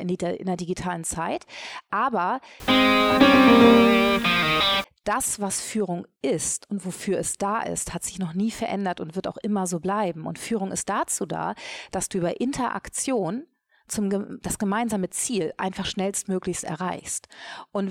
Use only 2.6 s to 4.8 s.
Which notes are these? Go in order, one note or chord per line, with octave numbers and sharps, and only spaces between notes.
G#3 C4
C4
G3 C#4
C4
A#3
A#3
F3
D#3
G3